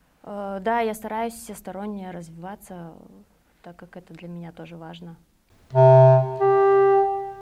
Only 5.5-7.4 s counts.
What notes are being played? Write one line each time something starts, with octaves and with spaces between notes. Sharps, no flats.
C3
G4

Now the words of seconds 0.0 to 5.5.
Э, Да, я стараюсь всесторонне развиваться, так как это для меня тоже важно.